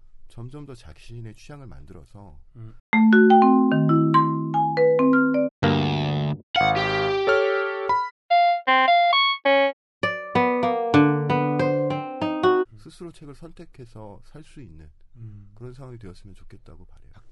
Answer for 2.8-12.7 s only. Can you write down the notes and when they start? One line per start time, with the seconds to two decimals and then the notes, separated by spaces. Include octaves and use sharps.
2.93 A3
3.13 F#4
3.30 G5
3.42 C4
3.72 D#3
3.89 E4
4.14 C6
4.54 G#5
4.77 B4
4.99 C4
5.13 F6
5.34 D5
5.63 D2 G2 A#3
6.56 G#1 F5 F#5
6.76 G4
7.27 A4 C#5 F6
7.89 B5
8.30 F5
8.67 C4
8.87 F5
9.13 C#6
9.45 C#4
10.03 D5
10.35 B3
10.63 A#3
10.94 D3
11.30 B3
11.59 C5
11.90 C4
12.22 D#4
12.43 F#4